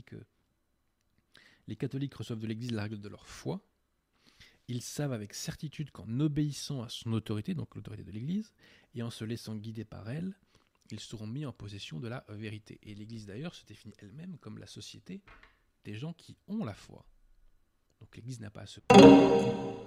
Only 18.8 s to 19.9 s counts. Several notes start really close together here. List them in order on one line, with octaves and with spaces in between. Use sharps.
B3 G3 C#4 D#3